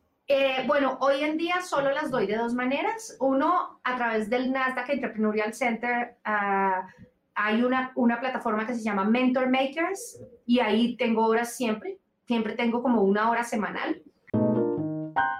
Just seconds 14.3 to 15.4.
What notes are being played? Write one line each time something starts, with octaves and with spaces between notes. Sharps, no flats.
B2 G#3 A3 D#4
D4 F4 A#4
D#3
G5 A#5 C6 F#6 G6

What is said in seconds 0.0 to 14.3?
Eh, bueno, hoy en día solo las doy de dos maneras. Uno, a través del Nasdaq Entrepreneurial Center, uh, hay una, una plataforma que se llama Mentor Makers y ahí tengo horas siempre. Siempre tengo como una hora semanal.